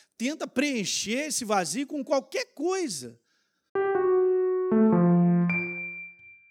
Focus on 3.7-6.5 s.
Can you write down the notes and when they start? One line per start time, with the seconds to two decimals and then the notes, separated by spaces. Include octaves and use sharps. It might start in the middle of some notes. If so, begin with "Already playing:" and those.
3.75 G4
3.95 F#4
4.71 A3
4.92 F3
5.50 D7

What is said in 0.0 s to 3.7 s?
tenta preencher esse vazio com qualquer coisa.